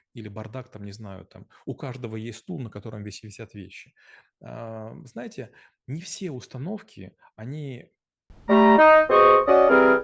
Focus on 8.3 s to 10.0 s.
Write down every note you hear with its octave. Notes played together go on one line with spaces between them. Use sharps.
G3 A3 A#5
D#4
B2 C4 G#4 C5 D#5 C#6
C#4 F#4 D5 D#5
E3 G3 C4 G#4 A#4